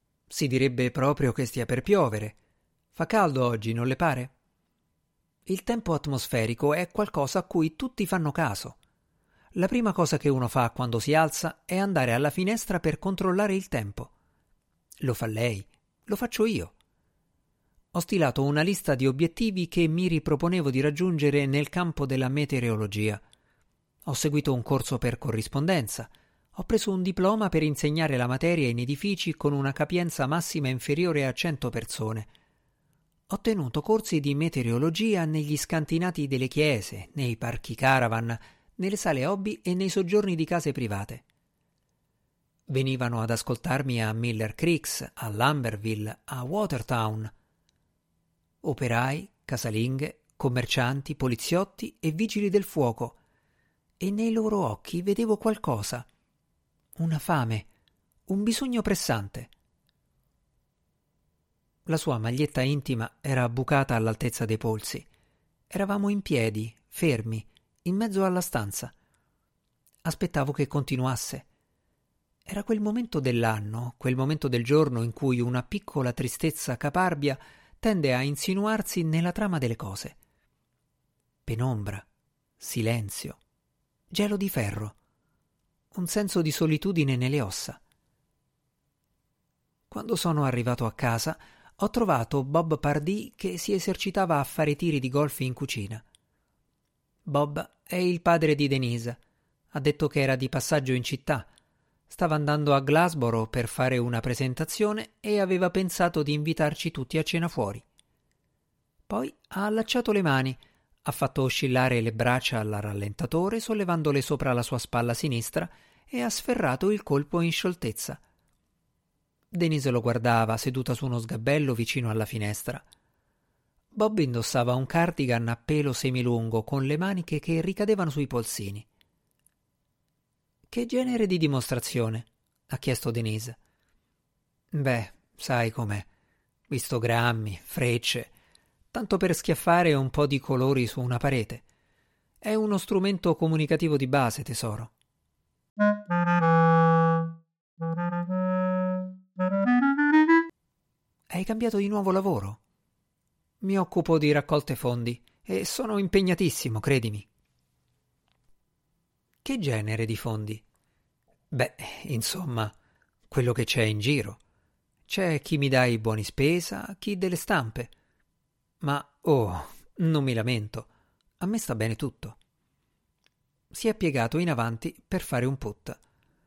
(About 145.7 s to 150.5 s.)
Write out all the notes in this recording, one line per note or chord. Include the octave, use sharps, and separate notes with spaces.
G#3
F3
F3
E3
E3
F3
F3
F#3
F#3
G3
B3
C#4
D4
D#4
E4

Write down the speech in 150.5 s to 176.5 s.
Hai cambiato di nuovo lavoro? Mi occupo di raccolte fondi e sono impegnatissimo, credimi. Che genere di fondi? Beh, insomma, quello che c'è in giro. C'è chi mi dà i buoni spesa, chi delle stampe. Ma, oh, non mi lamento. A me sta bene tutto si è piegato in avanti per fare un put.